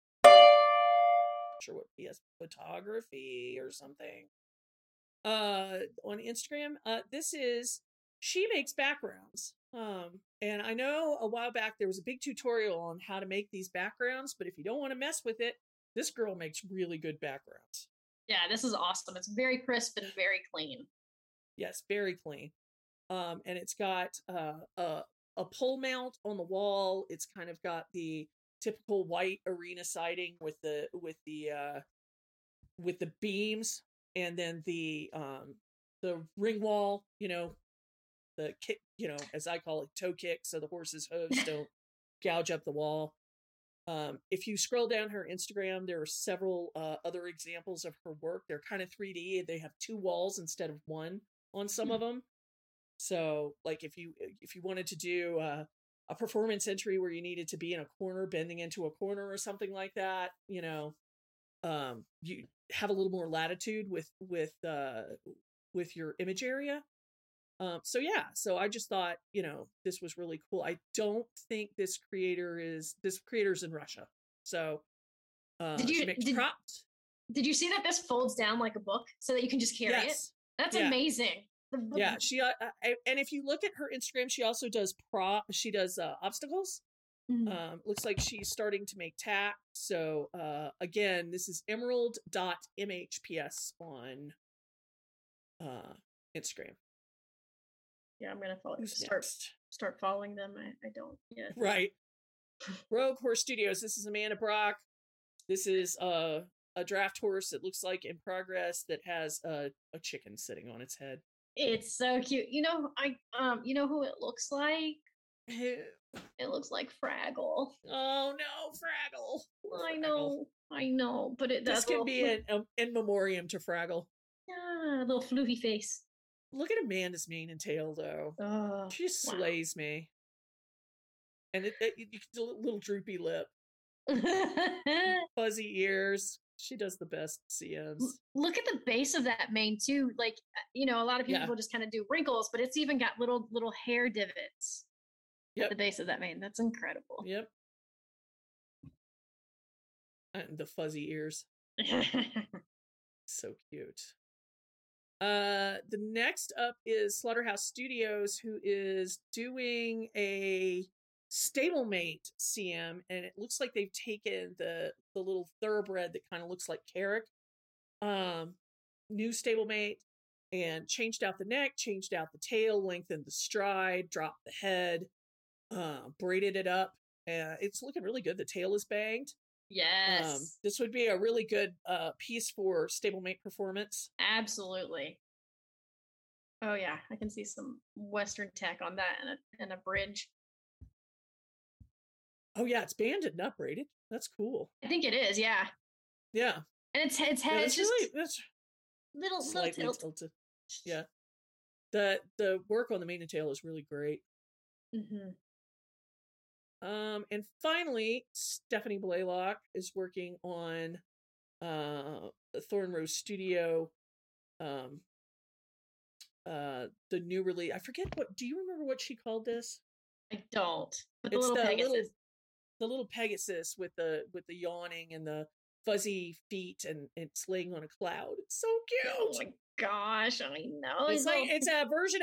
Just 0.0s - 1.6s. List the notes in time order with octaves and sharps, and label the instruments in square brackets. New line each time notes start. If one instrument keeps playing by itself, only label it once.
[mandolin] D5 [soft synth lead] F5